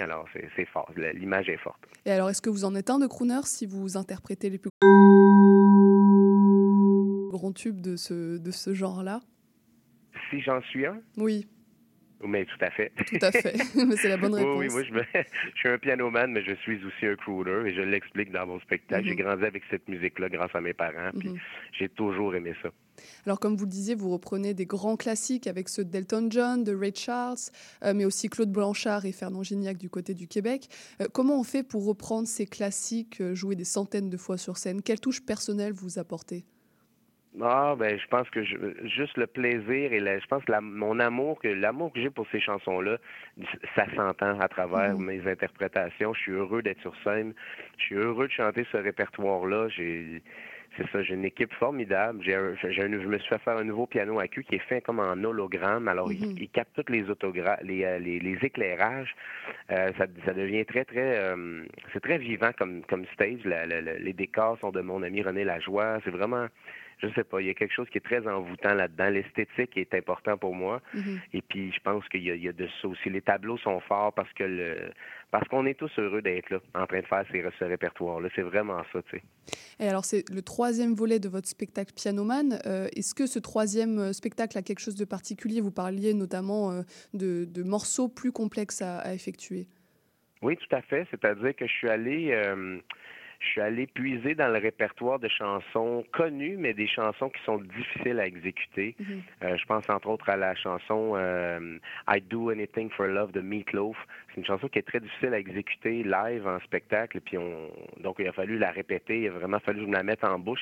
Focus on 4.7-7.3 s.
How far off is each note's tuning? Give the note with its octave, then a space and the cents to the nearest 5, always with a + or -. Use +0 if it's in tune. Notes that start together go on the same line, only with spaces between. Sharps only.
G3 +45 G4 +0 B5 -35